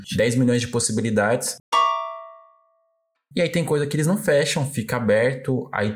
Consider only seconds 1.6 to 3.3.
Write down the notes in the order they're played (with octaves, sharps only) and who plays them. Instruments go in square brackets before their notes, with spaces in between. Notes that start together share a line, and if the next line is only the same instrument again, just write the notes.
[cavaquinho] E5 A#5 C#6 D6